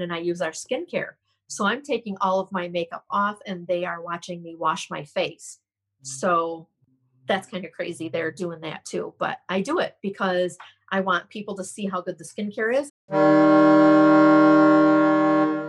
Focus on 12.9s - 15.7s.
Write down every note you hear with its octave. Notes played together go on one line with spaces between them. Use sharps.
D#3 G3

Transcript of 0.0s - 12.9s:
and i use our skincare. So i'm taking all of my makeup off and they are watching me wash my face. Hmm. So that's kind of crazy. They're doing that too but i do it because i want people to see how good the skincare is.